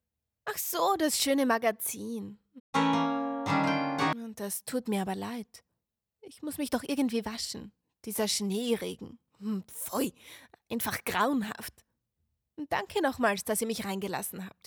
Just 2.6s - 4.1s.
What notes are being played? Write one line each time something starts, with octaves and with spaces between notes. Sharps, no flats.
E3 A3 C#4 A#4 B4 C#5
A#3
D3 D#3 G3 C#4 D4
F4 G5
D#3 D#4 F#4 G4 C#5 F#5